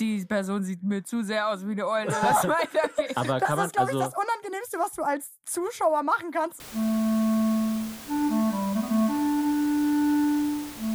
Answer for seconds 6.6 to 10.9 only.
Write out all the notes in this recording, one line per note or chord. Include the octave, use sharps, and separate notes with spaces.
A3
D4
A3
G3
A3
B3
A3
D4
D4
A3